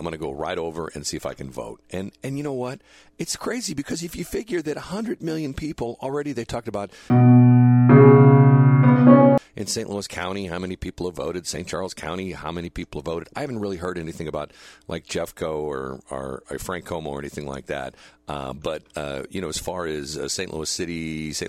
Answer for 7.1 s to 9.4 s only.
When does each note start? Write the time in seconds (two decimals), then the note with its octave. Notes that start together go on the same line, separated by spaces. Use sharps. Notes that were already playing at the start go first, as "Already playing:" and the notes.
Already playing: B2
7.89 C#3
8.83 B3
9.07 C#4